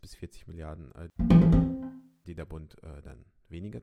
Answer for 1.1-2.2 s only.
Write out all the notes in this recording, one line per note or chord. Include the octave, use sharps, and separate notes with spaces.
A#3
E3
E3
C4